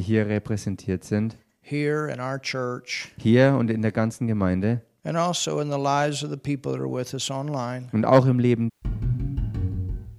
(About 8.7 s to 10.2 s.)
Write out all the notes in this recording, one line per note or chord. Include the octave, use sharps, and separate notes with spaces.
A2
B2
C#3
A2
F#2
F#2
A2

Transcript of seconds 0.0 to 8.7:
hier repräsentiert sind, here in our church hier und in der ganzen Gemeinde and also in the lives of the people that are with us online und auch im Leben